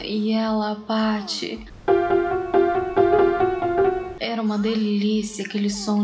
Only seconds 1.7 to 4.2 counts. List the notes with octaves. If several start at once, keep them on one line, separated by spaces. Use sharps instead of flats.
F4 G4
F4 G4
F#4
F4 G4
F#4
F4 G4
G#4
F4 G4
F#4
F4
G4
F#4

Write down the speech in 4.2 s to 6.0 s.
Era uma delícia aquele som